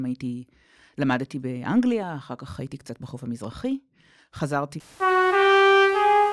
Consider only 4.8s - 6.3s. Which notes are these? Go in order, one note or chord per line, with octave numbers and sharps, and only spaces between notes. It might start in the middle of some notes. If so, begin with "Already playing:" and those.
F#4
G4
G#4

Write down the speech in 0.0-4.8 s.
הייתי, למדתי באנגליה, אחר כך הייתי קצת בחוף המזרחי. חזרתי